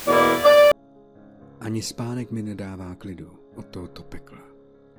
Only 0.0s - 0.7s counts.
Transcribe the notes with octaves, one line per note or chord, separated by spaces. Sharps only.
E2 B2 A#3 E4 D5
D5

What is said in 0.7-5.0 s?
Ani spánek mi nedává klidu od tohoto pekla.